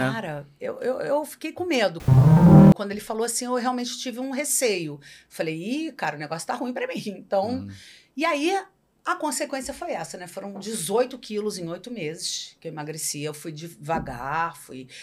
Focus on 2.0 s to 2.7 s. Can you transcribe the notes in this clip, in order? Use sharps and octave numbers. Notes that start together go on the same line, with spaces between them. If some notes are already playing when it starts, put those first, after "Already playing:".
C3
D3
D#3
F3
D#2 G3